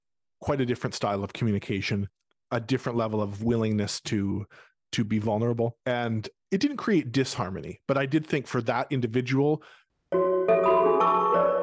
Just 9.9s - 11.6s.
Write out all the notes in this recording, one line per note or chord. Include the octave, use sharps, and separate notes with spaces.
F#4 C#5
G4 A4 C#5 E5
F#4 B5 D#6
D4 G#4
B4 A5 C#6 D6 E6
A#4 B4 C#5 D5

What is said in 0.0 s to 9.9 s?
quite a different style of communication, a different level of willingness to to be vulnerable. And it didn't create disharmony, but I did think for that individual